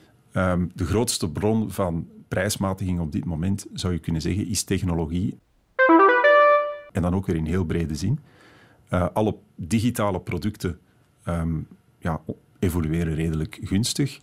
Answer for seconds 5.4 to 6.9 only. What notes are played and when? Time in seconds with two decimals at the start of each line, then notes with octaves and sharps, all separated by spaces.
5.79 C5
5.89 E4
5.99 G4
6.09 B4
6.24 D5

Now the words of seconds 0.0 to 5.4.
Um, de grootste bron van prijsmatiging op dit moment, zou je kunnen zeggen, is technologie.